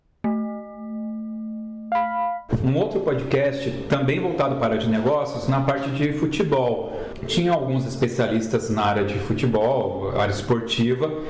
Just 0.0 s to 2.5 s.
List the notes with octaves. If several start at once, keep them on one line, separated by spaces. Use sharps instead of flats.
A3
F5 B5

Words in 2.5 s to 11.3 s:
um outro podcast também voltado para de negócios na parte de futebol. Tinha alguns especialistas na área de futebol, área esportiva,